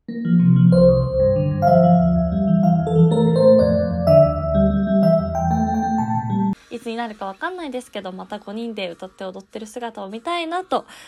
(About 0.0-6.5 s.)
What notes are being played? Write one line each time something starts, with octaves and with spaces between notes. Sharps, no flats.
A#3
F3
C3
F3
C2 C5
C2
C2
G2
D3
G2
F5
F3 E5
F3
D2
F2
G3
E3
E3 F5
F2
A4
E3
A3 A#4
A2
C5
A3
F2 D5
F2
F2
D3 E5
D2
D2
G3
G3
G3
E3 E5
E2
E2 G5
A3 G5
A3
G5
A3
A#2 A5
A#2
G3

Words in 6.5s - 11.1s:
いつになるかわかんないですけど、また5人で歌って踊ってる姿を見たいなと